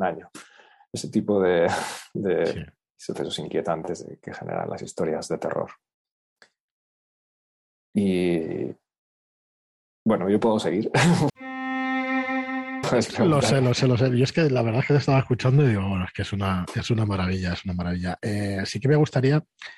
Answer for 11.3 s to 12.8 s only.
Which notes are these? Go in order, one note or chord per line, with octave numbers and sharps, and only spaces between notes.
C4